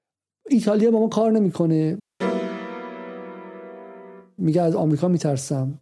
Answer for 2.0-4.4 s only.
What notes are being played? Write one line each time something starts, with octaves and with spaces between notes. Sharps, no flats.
F#3 G3 A#3 B3 E4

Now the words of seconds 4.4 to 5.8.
میگه از آمریکا میترسم.